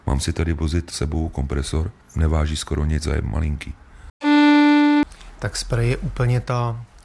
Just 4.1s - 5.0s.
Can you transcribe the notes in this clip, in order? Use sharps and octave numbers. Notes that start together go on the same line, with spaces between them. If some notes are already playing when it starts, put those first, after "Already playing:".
D4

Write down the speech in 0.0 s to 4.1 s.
Mám si tady vozit sebou kompresor, neváží skoro nic a je malinký.